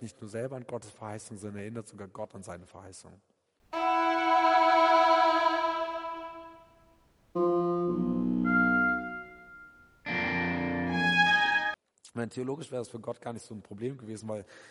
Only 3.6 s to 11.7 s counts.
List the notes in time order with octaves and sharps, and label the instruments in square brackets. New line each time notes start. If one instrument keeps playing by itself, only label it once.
[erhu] E4 [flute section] F#5
[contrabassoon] F3
B1
[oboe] F5
[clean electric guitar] F2 A#3 D4
[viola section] G#5
[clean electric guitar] D#4